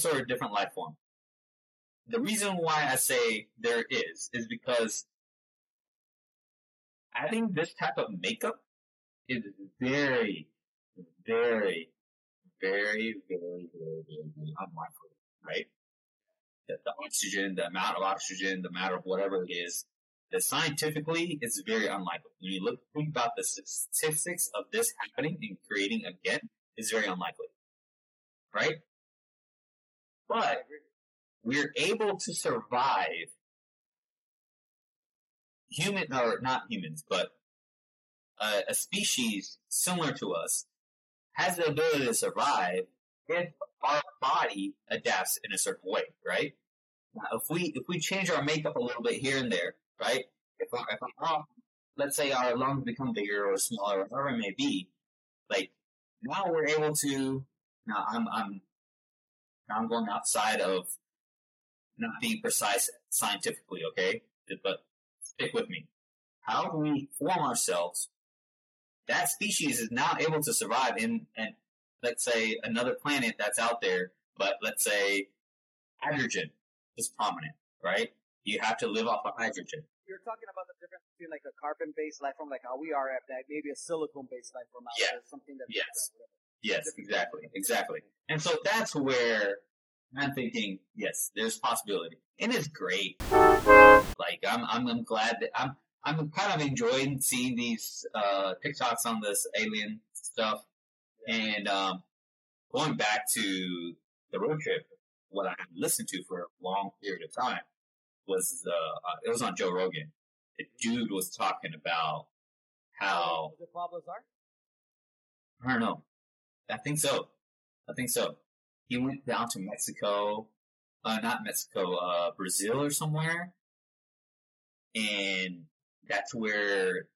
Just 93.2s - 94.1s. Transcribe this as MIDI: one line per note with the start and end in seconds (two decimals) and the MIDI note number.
93.32 93.55 63
93.32 93.55 66
93.32 93.55 67
93.32 93.55 69
93.67 93.95 61
93.67 93.95 63
93.67 93.95 68
93.67 93.95 72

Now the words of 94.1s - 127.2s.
Like I'm, I'm, I'm glad that I'm, I'm kind of enjoying seeing these uh, TikToks on this alien stuff, and um, going back to the road trip. What I listened to for a long period of time was uh, uh, it was on Joe Rogan. The dude was talking about how Was it Pablo Zar? I don't know. I think so. I think so. He went down to Mexico, uh, not Mexico, uh, Brazil or somewhere. And that's where